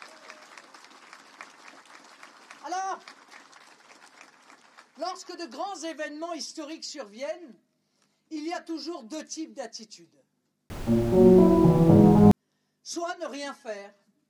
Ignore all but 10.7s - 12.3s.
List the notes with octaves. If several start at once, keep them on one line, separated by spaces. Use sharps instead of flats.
A#2
F#3
E4
E3
G#2
G#3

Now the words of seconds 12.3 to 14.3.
Soit ne rien faire